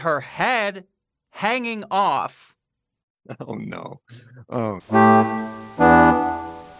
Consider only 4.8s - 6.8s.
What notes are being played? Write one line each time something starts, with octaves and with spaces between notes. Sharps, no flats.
A2 A3 G4
E2 E3 B3 D4